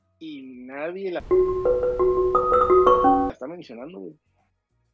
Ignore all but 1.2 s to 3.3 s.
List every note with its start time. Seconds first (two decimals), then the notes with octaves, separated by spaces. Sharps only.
1.31 F#4
1.48 F#4
1.65 B4
1.83 B4
2.00 F#4
2.17 F#4
2.35 B4 D#6
2.52 B4 E6
2.61 D#6
2.70 F#4
2.87 B4 C#6
3.04 C#4